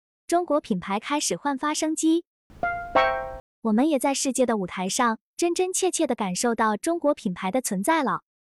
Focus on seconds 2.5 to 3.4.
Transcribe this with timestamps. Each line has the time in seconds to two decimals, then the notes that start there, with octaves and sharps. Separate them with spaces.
2.63 F5
2.95 C5 E5 G5 A#5 C#6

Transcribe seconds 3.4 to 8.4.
我们也在世界的舞台上真真切切地感受到中国品牌的存在了。